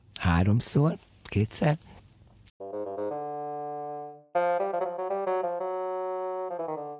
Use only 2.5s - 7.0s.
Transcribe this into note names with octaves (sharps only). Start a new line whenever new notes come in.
G2
G#2
G2
G#2
D3
F3
G3
F3
F#3
F3
F#3
G3
F#3
F3
F#3
F3
E3
D#3
D3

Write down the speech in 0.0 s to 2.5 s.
háromszor, kétszer,